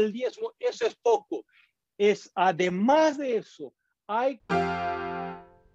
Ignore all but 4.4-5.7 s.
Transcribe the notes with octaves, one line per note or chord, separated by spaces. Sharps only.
F2 G4 F5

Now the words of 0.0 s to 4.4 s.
el diezmo, eso es poco. Es además de eso, hay